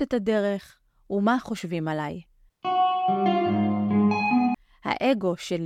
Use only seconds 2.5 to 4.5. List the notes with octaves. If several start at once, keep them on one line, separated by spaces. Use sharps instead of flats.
F#4
G3
F4
G#2
G#3
G#5
B3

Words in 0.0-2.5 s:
את הדרך, ומה חושבים עליי.